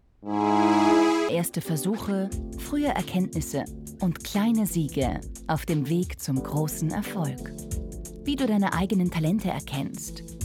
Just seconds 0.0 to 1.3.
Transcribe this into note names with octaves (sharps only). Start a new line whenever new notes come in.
G#2 E4 G#4